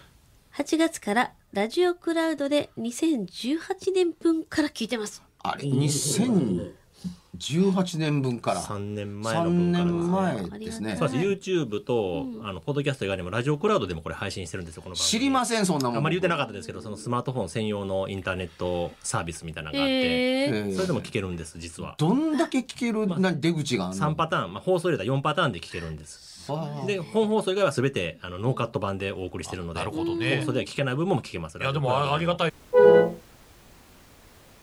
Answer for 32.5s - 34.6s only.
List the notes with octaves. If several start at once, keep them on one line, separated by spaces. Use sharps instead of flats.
A2 F3 G#3 G#4 B4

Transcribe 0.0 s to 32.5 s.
8月からラジオクラウドで2018年分から聞いてます。あれ、2018 年分から。3年前の分からですね3年前ですねそう。です YouTube と、あの、ポッドキャスト以外にもラジオクラウドでもこれ配信してるんですよ、この番組。知りません、そんなもん。あんまり言ってなかったですけど、そのスマートフォン専用のインターネットサービスみたいなのがあって、えー、えーそれでも聞けるんです、実は。どんだけ聞ける、な出口があるの？3パターン、まあ、放送入れたら4パターンで聞けるんです。で、本放送以外は全てあのノーカット版でお送りしてるので、なるほどね放送では聞けない部分も聞けます。いや、でもあありがたいい。